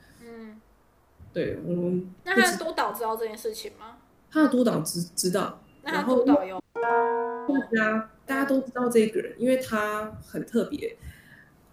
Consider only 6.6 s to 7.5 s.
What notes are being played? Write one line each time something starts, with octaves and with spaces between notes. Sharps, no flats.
A#4
A#3
B3